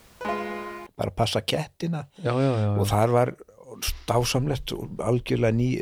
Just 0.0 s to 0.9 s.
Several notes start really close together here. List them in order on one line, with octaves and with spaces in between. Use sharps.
B4 G#3 F4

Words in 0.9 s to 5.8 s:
bara passa kettina. Já, já, já, og þar var stásamlegt og algjörlega ný